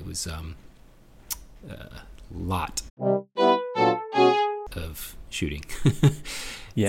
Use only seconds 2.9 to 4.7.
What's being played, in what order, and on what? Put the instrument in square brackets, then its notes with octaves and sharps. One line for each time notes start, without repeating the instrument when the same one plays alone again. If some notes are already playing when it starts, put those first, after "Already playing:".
[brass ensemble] C3 D#3 G3
[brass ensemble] G3 B3 E4 [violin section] B4
[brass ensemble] A#2 F#3 B3 D4 F4 [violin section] A4
[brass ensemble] B2 G#3 C#4 F#4 [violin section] G#4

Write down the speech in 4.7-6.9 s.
of shooting. Yeah.